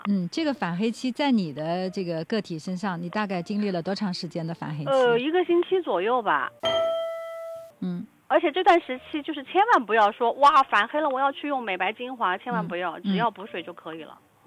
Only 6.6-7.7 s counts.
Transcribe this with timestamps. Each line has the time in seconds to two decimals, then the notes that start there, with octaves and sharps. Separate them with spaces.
6.63 E5 G7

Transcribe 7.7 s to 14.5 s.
嗯而且这段时期就是千万不要说哇反黑了，我要去用美白精华，千万不要，只要补水就可以了。